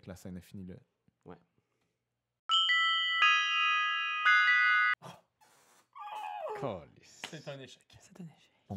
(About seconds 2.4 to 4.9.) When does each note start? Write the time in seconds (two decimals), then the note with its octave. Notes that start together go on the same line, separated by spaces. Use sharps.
2.49 E6 F#7 G7
2.69 B6
3.22 D#6 G#6 D#7 F7
4.25 D#6 F#6 G#6 C7
4.47 B6